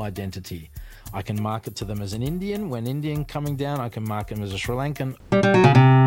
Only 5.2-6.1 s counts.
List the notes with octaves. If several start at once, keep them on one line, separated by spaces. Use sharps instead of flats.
G3
G3
F#3
C#3
C3